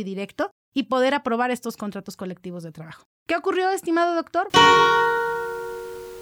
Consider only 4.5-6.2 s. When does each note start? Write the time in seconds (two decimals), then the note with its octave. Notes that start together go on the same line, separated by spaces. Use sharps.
4.54 F#4 A#4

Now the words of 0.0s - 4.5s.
y directo y poder aprobar estos contratos colectivos de trabajo. ¿Qué ocurrió, estimado doctor?